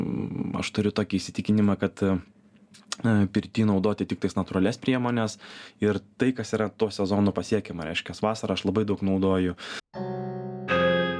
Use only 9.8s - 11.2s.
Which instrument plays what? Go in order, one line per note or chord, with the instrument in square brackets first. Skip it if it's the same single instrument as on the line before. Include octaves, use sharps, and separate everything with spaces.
[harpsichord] C2 F#3 A5
[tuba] F2 [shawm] G#4 [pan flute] C5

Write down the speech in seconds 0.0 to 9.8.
aš turiu tokį įsitikinimą, kad pirty naudoti tik tais natūrales priemones ir tai, kas yra tuo sezonu pasiekiama. Reiškia, vasarą aš labai daug naudoju